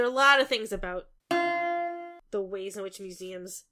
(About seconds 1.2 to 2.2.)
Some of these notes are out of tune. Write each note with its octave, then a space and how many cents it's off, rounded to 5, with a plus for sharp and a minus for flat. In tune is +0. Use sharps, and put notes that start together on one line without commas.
F4 -20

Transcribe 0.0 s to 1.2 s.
are a lot of things about